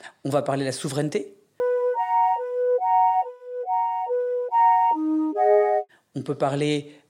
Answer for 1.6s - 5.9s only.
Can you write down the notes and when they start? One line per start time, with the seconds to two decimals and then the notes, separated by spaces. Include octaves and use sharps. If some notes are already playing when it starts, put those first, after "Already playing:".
Already playing: B4
1.94 F#5 A#5
2.37 B4
2.79 F#5 A#5
3.22 B4
3.65 F#5 A#5
4.07 B4
4.50 F#5 A#5
4.92 D#4
5.34 G#4 D#5 F#5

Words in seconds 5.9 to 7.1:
On peut parler